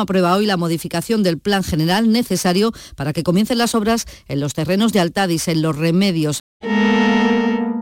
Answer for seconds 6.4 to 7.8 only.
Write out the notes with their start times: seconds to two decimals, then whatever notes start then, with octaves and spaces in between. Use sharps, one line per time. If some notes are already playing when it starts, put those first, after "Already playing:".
6.66 G#3 A#3 B3 A4 A#4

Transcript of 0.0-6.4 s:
aprueba hoy la modificación del plan general necesario para que comiencen las obras en los terrenos de Altadis, en los remedios.